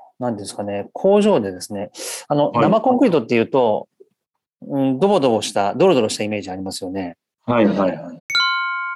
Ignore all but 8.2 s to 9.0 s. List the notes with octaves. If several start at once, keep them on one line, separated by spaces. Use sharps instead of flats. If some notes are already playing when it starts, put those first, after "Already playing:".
C#7
F6
C6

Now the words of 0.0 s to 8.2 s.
何ですかね、工場でですね、あの、生コンクリートっていうと、うん、ドボドボした、ドロドロしたイメージありますよね。はいはいはい。